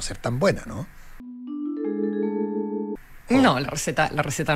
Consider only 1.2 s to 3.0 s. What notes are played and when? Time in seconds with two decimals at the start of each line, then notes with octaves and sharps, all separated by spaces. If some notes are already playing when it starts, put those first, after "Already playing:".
Already playing: B3
1.47 D4
1.66 E4
1.77 A4
1.84 G#3 G#4
2.03 A4
2.13 G#4
2.23 A3 A4